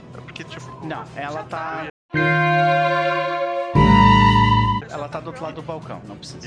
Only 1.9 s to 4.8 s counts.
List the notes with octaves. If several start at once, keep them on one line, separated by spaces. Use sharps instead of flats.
D#3 F4 C#5 G6 C7
A#1 A2 D3 E3 G3 A#5 B5